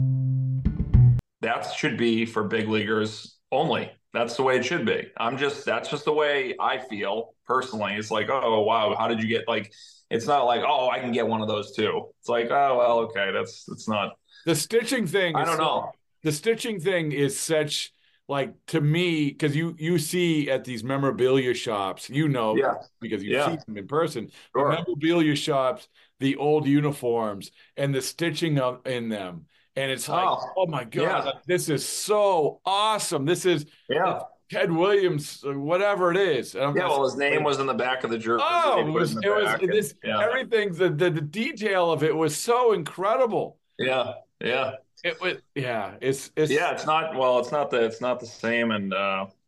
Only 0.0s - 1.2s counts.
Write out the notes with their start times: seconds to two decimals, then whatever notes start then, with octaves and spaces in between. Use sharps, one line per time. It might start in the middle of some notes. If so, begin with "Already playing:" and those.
Already playing: C3
0.65 D3
0.79 D3
0.94 B2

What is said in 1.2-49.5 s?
that should be for big leaguers only. That's the way it should be. I'm just that's just the way I feel personally. It's like, oh wow, how did you get like it's not like, oh, I can get one of those too. It's like, oh well, okay, that's it's not The stitching thing. I don't know. The stitching thing is such like to me because you you see at these memorabilia shops, you know, Yeah. because you Yeah. see them in person. The memorabilia shops, the old uniforms and the stitching of in them, and it's like, Oh, oh, my god, yeah. this is so awesome. This is Yeah. Ted Williams, whatever it is. Yeah, well his name was in the back of the jersey. Oh, it was, it was and- this yeah. everything's the, the the detail of it was so incredible. yeah, yeah. It was yeah, it's it's Yeah, it's not well, it's not the it's not the same. And uh,